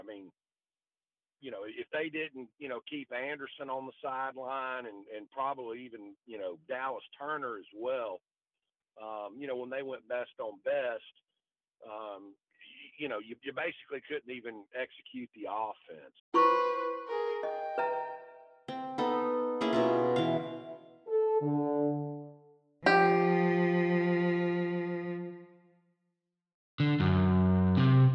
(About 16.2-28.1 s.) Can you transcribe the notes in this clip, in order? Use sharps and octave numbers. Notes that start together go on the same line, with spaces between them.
E4 B4 C5 B5 C#6
G#4 A#4
D#5 G5
B4 E5 A#5
C4
B3 D#4 A4
A#3 C#4 E4 G#4
B2 C#4 F4
E3 F5
A4
D3
F3 G4
D3
F#2
C3